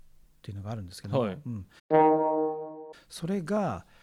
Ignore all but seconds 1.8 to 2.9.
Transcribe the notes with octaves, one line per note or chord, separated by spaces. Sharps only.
D#3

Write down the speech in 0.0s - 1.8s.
ていうのがあるんですけど、はい、うん、